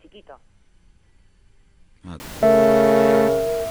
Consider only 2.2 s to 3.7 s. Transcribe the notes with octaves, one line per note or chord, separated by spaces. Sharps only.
C#3 A3 A#4 E5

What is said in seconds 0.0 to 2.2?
chiquito. Ah,